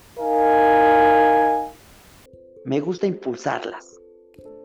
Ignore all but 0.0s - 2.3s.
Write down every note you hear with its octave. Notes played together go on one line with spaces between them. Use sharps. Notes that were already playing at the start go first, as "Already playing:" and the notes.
D#4 A#4 D#5 F5 G#5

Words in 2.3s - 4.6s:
me gusta impulsarlas.